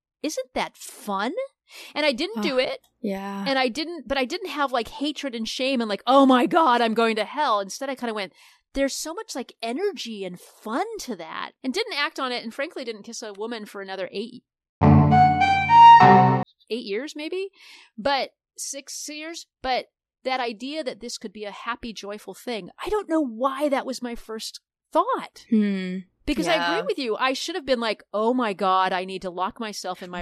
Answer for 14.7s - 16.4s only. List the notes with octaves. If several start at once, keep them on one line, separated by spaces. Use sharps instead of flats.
F#2 D3 A3
F#5
G5
A#5
C3 G3 C4 F#4 A4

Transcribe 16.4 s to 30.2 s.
eight years, maybe, but six years. But that idea that this could be a happy, joyful thing, I don't know why that was my first thought. Hmm. Because I agree with you. I should have been like, oh my God, I need to lock myself in my